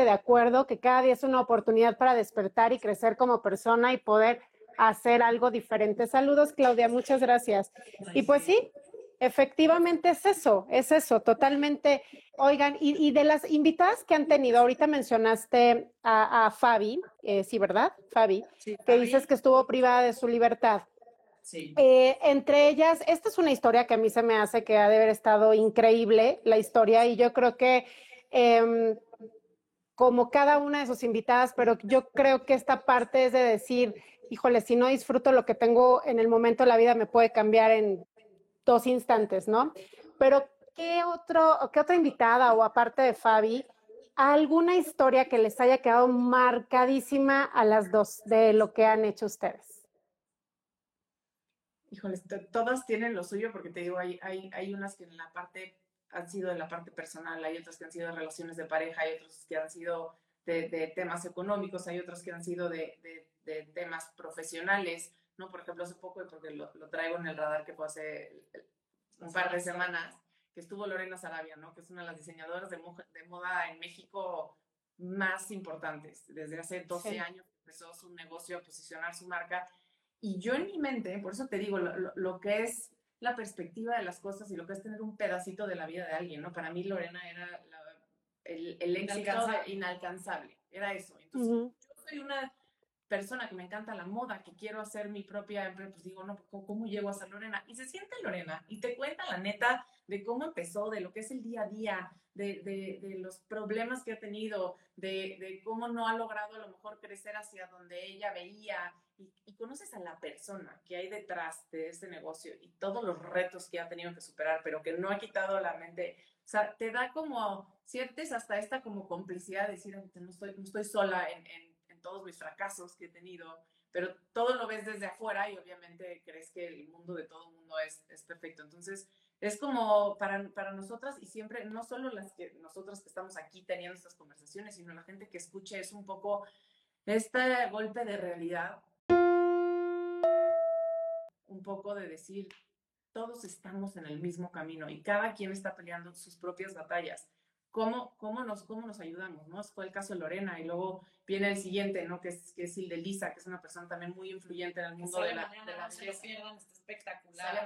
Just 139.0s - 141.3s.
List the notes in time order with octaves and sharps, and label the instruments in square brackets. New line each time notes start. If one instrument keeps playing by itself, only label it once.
[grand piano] F4
[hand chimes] E5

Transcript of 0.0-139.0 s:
de acuerdo, que cada día es una oportunidad para despertar y crecer como persona y poder hacer algo diferente. Saludos, Claudia, muchas gracias. Y pues sí, Efectivamente es eso, es eso, totalmente. Oigan, y, de las invitadas que han tenido, ahorita mencionaste a, Fabi, eh, sí, ¿verdad? Fabi, que dices que estuvo privada de su libertad. Sí. Eh, entre ellas, esta es una historia que a mí se me hace que ha de haber estado increíble, la historia, y yo creo que em, como cada una de sus invitadas, pero yo creo que esta parte es de decir, híjole, si no disfruto lo que tengo en el momento, la vida me puede cambiar en dos instantes, ¿no? Pero, ¿qué, otro, ¿qué otra invitada o aparte de Fabi, alguna historia que les haya quedado marcadísima a las dos de lo que han hecho ustedes? Híjoles, todas tienen lo suyo porque te digo, hay, hay, hay unas que en la parte han sido de la parte personal, hay otras que han sido de relaciones de pareja, hay otras que han sido de, temas económicos, hay otras que han sido de, de temas profesionales. ¿No? Por ejemplo, hace poco, porque lo, traigo en el radar que fue hace un par de semanas, que estuvo Lorena Sarabia, ¿no? Que es una de las diseñadoras de, de moda en México más importantes. Desde hace 12 años empezó su negocio a posicionar su marca. Y yo en mi mente, por eso te digo, lo, que es la perspectiva de las cosas y lo que es tener un pedacito de la vida de alguien, ¿no? Para mí Lorena era el, el éxito inalcanzable. Era eso. Entonces, yo soy una persona que me encanta la moda, que quiero hacer mi propia empresa, pues digo, no, ¿cómo, llego a ser Lorena? Y se siente Lorena y te cuenta la neta de cómo empezó, de lo que es el día a día, de, de, los problemas que ha tenido, de, cómo no ha logrado a lo mejor crecer hacia donde ella veía. Y, conoces a la persona que hay detrás de ese negocio y todos los retos que ha tenido que superar, pero que no ha quitado la mente. O sea, te da como, sientes hasta esta como complicidad de decir, no estoy, no estoy sola en todos mis fracasos que he tenido, pero todo lo ves desde afuera y obviamente crees que el mundo de todo el mundo es, es perfecto. Entonces, es como para, para nosotras y siempre, no solo las que nosotras que estamos aquí teniendo estas conversaciones, sino la gente que escuche, es un poco este golpe de realidad,